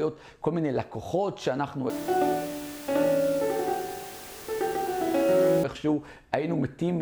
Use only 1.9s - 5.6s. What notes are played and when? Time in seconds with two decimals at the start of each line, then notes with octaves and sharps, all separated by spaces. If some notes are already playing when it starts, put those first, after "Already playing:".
Already playing: D4 E4
2.08 F#4
2.22 D4
2.88 C#4
2.95 D4
3.03 C#4
3.41 A4
3.50 G4
3.59 F#4
3.68 G4
4.48 A4
4.61 G4
4.75 G4
4.87 F#4
5.01 E4
5.14 C#4
5.29 F#3
5.41 E3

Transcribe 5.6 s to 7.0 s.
איכשהו היינו מתים